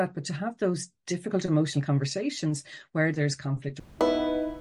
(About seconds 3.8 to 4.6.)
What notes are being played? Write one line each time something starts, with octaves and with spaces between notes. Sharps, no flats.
B3 D#4 E4 B4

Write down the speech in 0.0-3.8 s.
that but to have those difficult emotional conversations where there's conflict